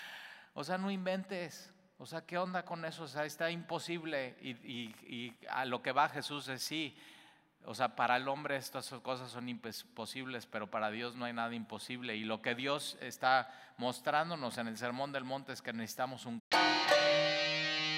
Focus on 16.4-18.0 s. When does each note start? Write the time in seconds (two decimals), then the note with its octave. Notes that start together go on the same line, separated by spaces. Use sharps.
16.53 F3 D#4 F#4 C#5 G5
16.88 D#3 F#4 D5